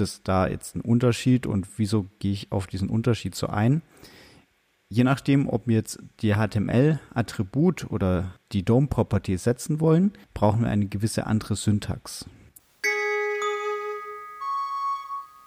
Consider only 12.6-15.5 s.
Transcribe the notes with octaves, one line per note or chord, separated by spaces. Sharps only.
G#4 G#6 B6 C#7
D#6
C#6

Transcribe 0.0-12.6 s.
es da jetzt einen Unterschied und wieso gehe ich auf diesen Unterschied so ein? Je nachdem, ob wir jetzt die HTML-Attribut oder die DOM-Property setzen wollen, brauchen wir eine gewisse andere Syntax.